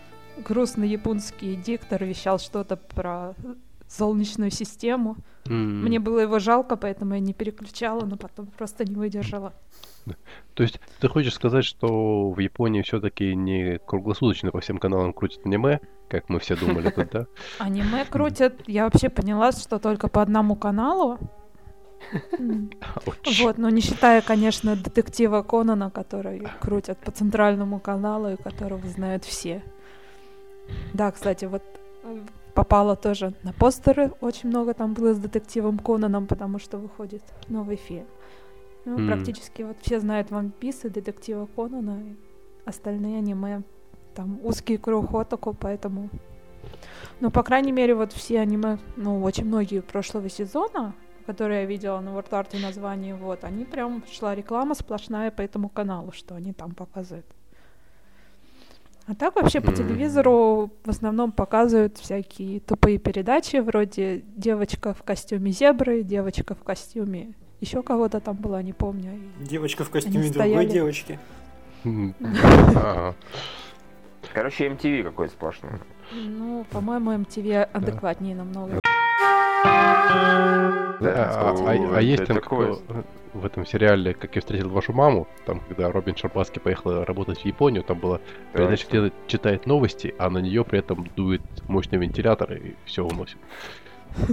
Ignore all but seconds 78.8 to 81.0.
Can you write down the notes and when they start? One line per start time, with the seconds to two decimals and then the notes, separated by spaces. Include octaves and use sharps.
78.85 A#4
79.18 G4
79.65 G3 F4 D#6
80.10 F#3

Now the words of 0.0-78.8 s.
грустный японский диктор вещал что-то про солнечную систему. Mm. Мне было его жалко, поэтому я не переключала, но потом просто не выдержала. То есть ты хочешь сказать, что в Японии все-таки не круглосуточно по всем каналам крутят аниме, как мы все думали тут, да? Аниме крутят, я вообще поняла, что только по одному каналу. Вот, но не считая, конечно, детектива Конана, который крутят по центральному каналу и которого знают все. Да, кстати, вот попала тоже на постеры. Очень много там было с детективом Конаном, потому что выходит новый фильм. Ну, mm. практически вот все знают и детектива Конана, и остальные аниме. Там узкий круг такой, поэтому... Ну, по крайней мере, вот все аниме, ну, очень многие прошлого сезона, которые я видела на WordArt названии, вот, они прям шла реклама сплошная по этому каналу, что они там показывают. А так вообще по телевизору в основном показывают всякие тупые передачи, вроде девочка в костюме зебры, девочка в костюме еще кого-то там была, не помню. Девочка в костюме другой девочки. Короче, MTV какой-то сплошной. Ну, по-моему, MTV адекватнее намного.